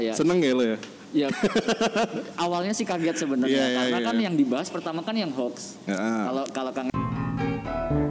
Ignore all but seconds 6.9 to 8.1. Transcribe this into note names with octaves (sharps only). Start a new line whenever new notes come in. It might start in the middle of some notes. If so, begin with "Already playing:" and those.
E1 A1 C4 C#4
A#2 C#3
C#4 G4 A#4
D#1 E3 B3 E5
C#2 D3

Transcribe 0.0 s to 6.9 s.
ya Seneng ya lo ya? Ya awalnya sih kaget sebenarnya Iya, iya, karena iya. kan yang dibahas pertama kan yang hoax kalau kalau Kang